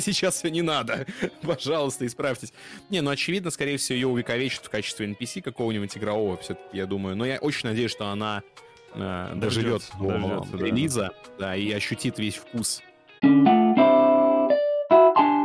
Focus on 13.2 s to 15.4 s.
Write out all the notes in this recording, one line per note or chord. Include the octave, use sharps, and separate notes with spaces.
D3 C#4
A3 F4 F#5
C4 D4 E4 G4 C5
D5
E4 F#4
D4 G4 G#5 A5 C6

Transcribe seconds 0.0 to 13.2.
сейчас все не надо. Пожалуйста, исправьтесь. Не, ну, очевидно, скорее всего, ее увековечат в качестве NPC какого-нибудь игрового, все-таки, я думаю. Но я очень надеюсь, что она э, доживет, доживет до релиза, да. да, и ощутит весь вкус